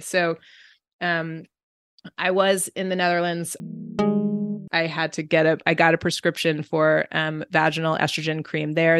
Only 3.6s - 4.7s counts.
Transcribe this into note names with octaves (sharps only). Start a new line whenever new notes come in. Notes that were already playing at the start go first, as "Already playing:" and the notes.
Already playing: E3 G3 G#3 A#3
D#3 G3 G#3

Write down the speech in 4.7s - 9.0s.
I had to get a, I got a prescription for um, vaginal estrogen cream there.